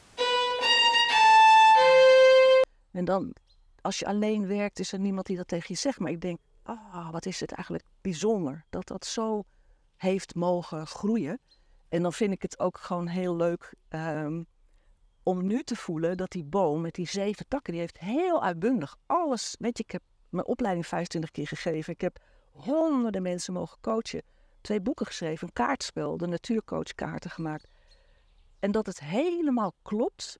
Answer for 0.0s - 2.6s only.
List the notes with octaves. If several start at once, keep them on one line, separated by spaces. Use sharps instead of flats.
B4
A#5
A5
C5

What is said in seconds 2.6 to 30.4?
En dan als je alleen werkt, is er niemand die dat tegen je zegt. Maar ik denk, ah, wat is het eigenlijk bijzonder dat dat zo heeft mogen groeien. En dan vind ik het ook gewoon heel leuk um, om nu te voelen dat die boom met die zeven takken, die heeft heel uitbundig alles. Weet je, ik heb mijn opleiding 25 keer gegeven. Ik heb honderden mensen mogen coachen. Twee boeken geschreven, een kaartspel, de natuurcoachkaarten gemaakt. En dat het helemaal klopt.